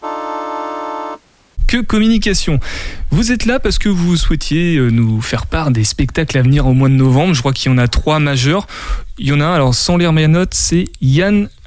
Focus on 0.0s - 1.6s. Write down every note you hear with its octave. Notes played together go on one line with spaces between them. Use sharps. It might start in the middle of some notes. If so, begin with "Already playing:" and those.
D4 D#4 F4 A4